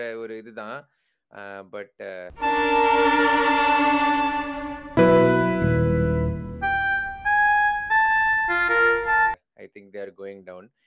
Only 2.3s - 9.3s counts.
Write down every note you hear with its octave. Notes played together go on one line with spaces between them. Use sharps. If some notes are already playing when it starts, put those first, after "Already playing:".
C#4 D4 A#4 A5
B2 F#3 E4 B4
D#1
G5
G#5
A5
F4
A#4
A5